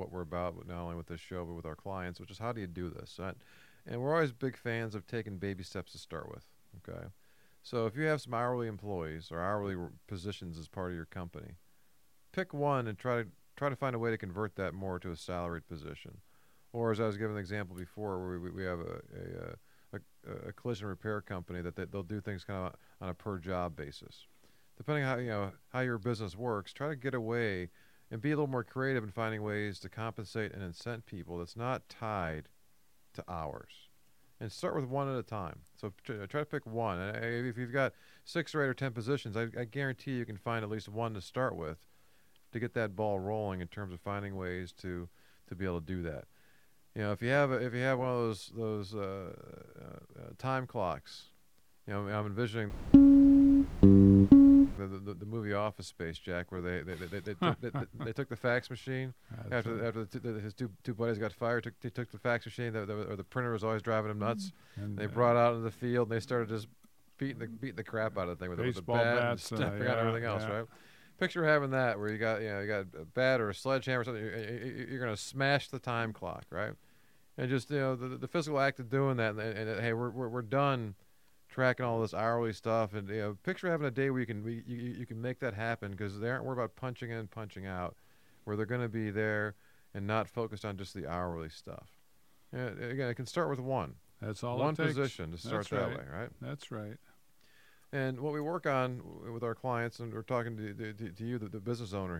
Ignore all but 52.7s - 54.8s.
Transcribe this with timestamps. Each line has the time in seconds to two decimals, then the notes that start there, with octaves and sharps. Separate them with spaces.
52.94 C#4
53.83 G2
54.32 C#4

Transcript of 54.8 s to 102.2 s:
the, the the movie Office Space, Jack, where they they they, they, took, they, they took the fax machine That's after after the, the, his two two buddies got fired. Took, they took the fax machine, the, the, or the printer was always driving them nuts. and, They uh, brought out into the field. and They started just beating the beating the crap out of the thing with, it- with the bat bats and and, uh, yeah, everything else, yeah. right? Picture having that where you got you know you got a bat or a sledgehammer or something. you- you- You're going to smash the time clock, right? And just you know the, the physical act of doing that, and, and, and hey, we're, we're we're done tracking all this hourly stuff, and you know, picture having a day where you can you, you, you can make that happen because they aren't worried about punching in, punching out, where they're going to be there and not focused on just the hourly stuff. Yeah, again, it can start with one, That's all one it takes. position to start That's that right. way, right? That's right. And what we work on with our clients, and we're talking to, to, to- you, the, the business owner